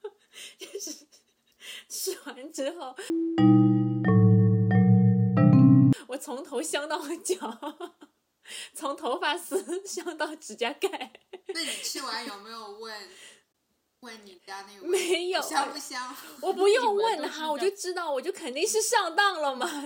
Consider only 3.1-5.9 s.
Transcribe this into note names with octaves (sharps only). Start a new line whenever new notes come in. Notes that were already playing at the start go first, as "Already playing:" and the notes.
Already playing: E4
B2 G3 D#4
A2 F#3
A#2 F#3
C3 E3 G3 D4
C4
C#4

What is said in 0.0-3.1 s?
就是吃完之后，